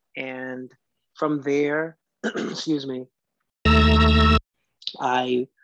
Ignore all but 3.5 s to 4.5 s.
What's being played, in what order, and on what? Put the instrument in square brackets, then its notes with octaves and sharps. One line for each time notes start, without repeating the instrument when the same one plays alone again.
[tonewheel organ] D#2 A3 A#5 E6